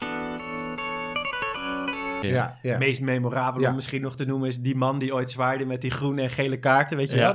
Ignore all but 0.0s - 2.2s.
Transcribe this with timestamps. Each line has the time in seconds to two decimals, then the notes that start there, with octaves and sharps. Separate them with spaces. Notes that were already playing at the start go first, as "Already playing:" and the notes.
0.02 E3 B3 D4 F#4 A4
0.39 A4 C#5
0.78 A4 C#5
1.16 D5
1.25 C#5
1.33 B4
1.42 A4 C#5
1.54 F#3 C#4 B4 D5
1.88 B4
1.93 A4 C#5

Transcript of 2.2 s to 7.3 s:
Ja, ja. Het meest memorabel Ja. om misschien nog te noemen is die man die ooit zwaaide met die groene en gele kaarten, weet je Ja, wel?